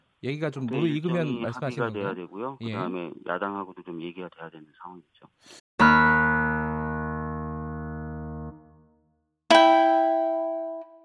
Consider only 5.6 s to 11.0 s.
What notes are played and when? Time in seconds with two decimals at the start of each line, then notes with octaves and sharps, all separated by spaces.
5.79 D#2 B5 F6 F#6
9.50 E4 G5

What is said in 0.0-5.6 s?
얘기가 좀 무르익으면 그 일정이 말씀하시는 합의가 돼야? 되고요. 예. 그다음에 야당하고도 좀 얘기가 돼야 되는 상황이죠.